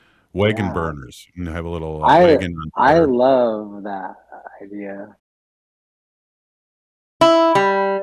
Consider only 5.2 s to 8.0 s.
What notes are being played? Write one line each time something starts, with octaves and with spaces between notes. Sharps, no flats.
E4
G3